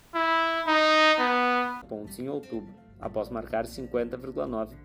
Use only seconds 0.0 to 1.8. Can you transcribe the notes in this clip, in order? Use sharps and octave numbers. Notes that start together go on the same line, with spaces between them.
E4
D#4
B3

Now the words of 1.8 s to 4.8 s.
pontos em outubro, após marcar 50,9